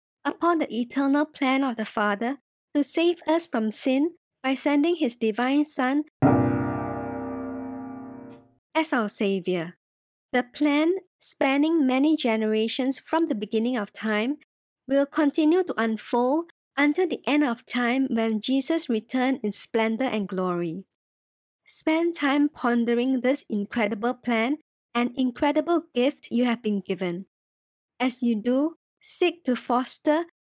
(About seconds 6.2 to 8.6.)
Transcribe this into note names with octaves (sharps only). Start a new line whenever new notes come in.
C2 G2 A#2